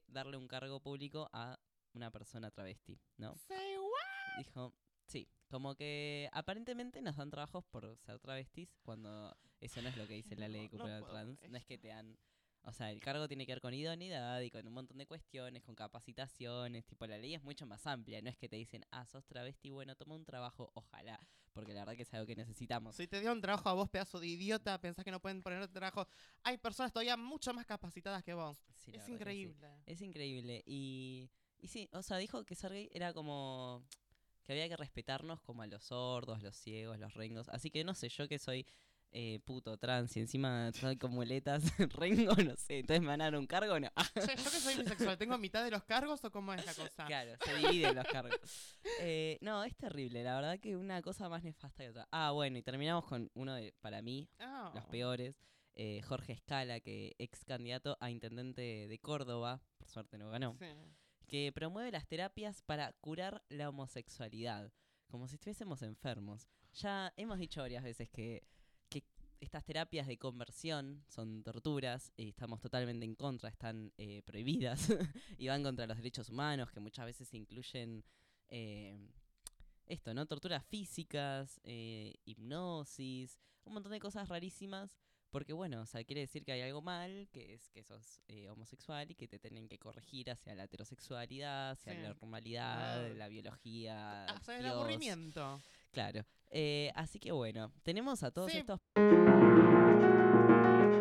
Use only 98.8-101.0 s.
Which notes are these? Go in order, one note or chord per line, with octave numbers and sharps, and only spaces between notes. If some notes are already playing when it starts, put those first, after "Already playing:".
G#3
F3
C2
A#2
F3
A#2
G#3
F#4
F#4
A#2
A#2
F#4
G#3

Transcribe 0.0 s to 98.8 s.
darle un cargo público a una persona travesti, ¿no? Say what? dijo, sí, como que aparentemente nos dan trabajos por ser travestis cuando eso no es lo que dice la ley de No, no cultura puedo trans. No es que te dan, o sea, el cargo tiene que ver con idoneidad y con un montón de cuestiones, con capacitaciones, tipo la ley es mucho más amplia, no es que te dicen, ah, sos travesti, bueno, toma un trabajo, ojalá, porque la verdad que es algo que necesitamos. Si te dieron trabajo a vos, pedazo de idiota, pensás que no pueden poner trabajo. Hay personas todavía mucho más capacitadas que vos. Sí, es sí. increíble. Es increíble. Y, y sí, o sea, dijo que ser gay era como que había que respetarnos como a los sordos, los ciegos, los rengos. Así que no sé, yo que soy eh, puto trans y encima soy con muletas, rengo, no sé, entonces me van a dar un cargo o no. Yo que soy bisexual, ¿tengo mitad de los cargos o cómo es la cosa? Claro, se dividen los cargos. Eh, no, es terrible, la verdad que una cosa más nefasta que otra. Ah, bueno, y terminamos con uno de, para mí, Ah. los peores. eh, Jorge Escala, que ex candidato a intendente de Córdoba, por suerte no ganó, Sí. Que promueve las terapias para curar la homosexualidad, como si estuviésemos enfermos. Ya hemos dicho varias veces que, que estas terapias de conversión son torturas estamos totalmente en contra, están eh, prohibidas y van contra los derechos humanos, que muchas veces incluyen eh, esto, ¿no? Torturas físicas, eh, hipnosis, un montón de cosas rarísimas. Porque bueno, o sea, quiere decir que hay algo mal, que es que sos eh, homosexual y que te tienen que corregir hacia la heterosexualidad, hacia Sí. la normalidad, Ah. la biología. Ah, o sea, el Dios. aburrimiento. Claro. Eh, así que bueno, tenemos a todos Sí, estos